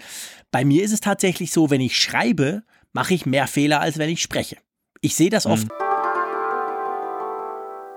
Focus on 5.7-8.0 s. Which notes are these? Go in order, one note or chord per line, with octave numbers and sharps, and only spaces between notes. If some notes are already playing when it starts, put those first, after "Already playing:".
Already playing: E4 D5
A3 G4
G4
E4
F4
A3 F4
E4
B3
E4
B3
E4
A3
E4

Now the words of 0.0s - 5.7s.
bei mir ist es tatsächlich so, wenn ich schreibe, mache ich mehr Fehler, als wenn ich spreche. Ich sehe das oft mhm.